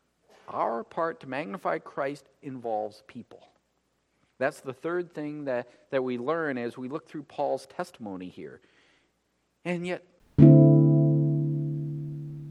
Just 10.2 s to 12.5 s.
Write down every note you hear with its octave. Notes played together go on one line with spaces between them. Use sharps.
D3 A3 C4 E4